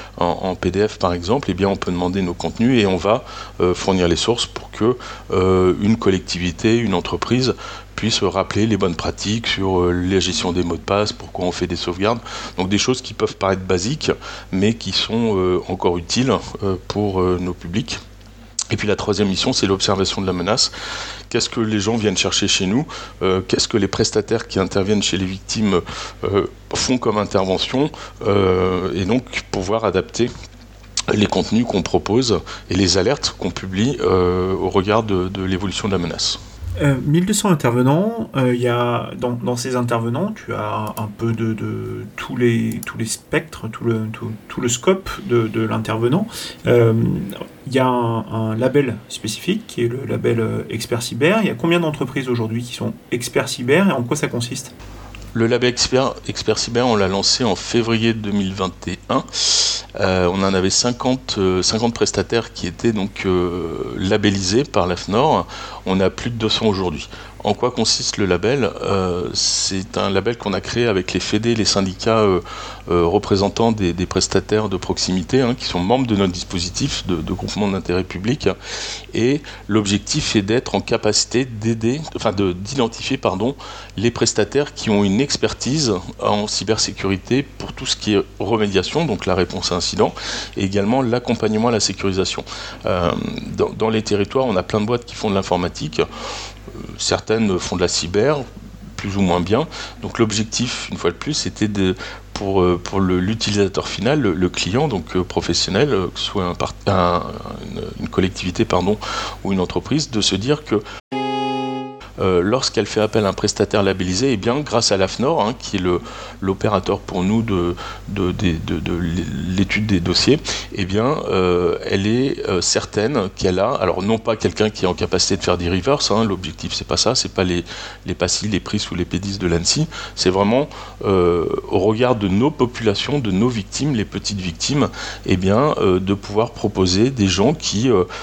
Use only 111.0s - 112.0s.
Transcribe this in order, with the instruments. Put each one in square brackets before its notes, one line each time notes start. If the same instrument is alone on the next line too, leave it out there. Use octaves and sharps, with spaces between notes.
[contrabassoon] C3 [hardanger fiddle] G#4